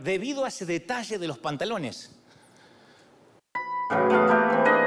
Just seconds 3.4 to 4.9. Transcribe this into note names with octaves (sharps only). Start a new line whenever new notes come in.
B5
A2 C#3 E3 F#3
A3 B3 F#4 F5
A3 A#3 E4 G4
E3 C4
A#3 D4 G#4 D#5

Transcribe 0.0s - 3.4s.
debido a ese detalle de los pantalones.